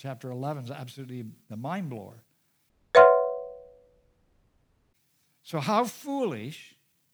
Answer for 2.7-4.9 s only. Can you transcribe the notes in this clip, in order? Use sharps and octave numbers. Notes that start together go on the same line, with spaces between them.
B4 C#5 E5 F#5 C6 F6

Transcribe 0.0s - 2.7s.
Chapter 11 is absolutely the mind blower.